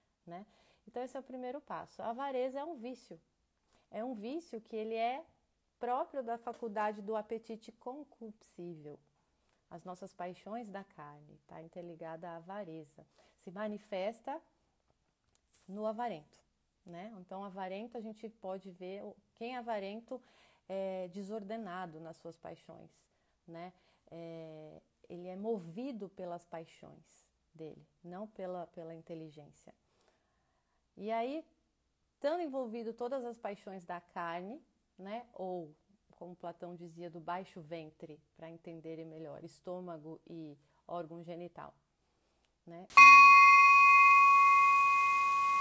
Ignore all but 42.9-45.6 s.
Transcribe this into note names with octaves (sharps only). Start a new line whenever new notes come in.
C#6 C7 D#7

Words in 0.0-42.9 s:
né? Então esse é o primeiro passo. A avareza é um vício. É um vício que ele é próprio da faculdade do apetite concupiscível. As nossas paixões da carne, está interligada à avareza. Se manifesta no avarento, né? Então, avarento a gente pode ver quem é avarento é desordenado nas suas paixões, né? É, ele é movido pelas paixões dele, não pela, pela inteligência. E aí, estando envolvido todas as paixões da carne, né? Ou, como Platão dizia, do baixo ventre, para entenderem melhor, estômago e órgão genital. Né?